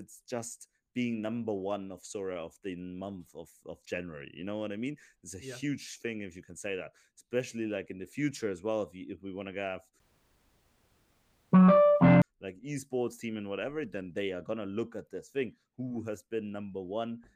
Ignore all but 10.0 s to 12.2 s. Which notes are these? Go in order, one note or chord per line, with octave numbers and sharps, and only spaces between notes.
F#3
D5
F2 C3 D4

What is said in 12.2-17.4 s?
like esports team and whatever, then they are gonna look at this thing. Who has been number one